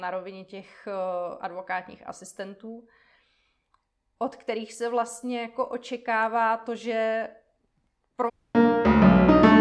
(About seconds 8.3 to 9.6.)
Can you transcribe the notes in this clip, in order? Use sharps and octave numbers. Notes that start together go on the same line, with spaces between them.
A#3
D2
B1
D#4
A3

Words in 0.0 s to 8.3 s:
na rovině těch eh, advokátních asistentů, od kterých se vlastně jako očekává to, že pro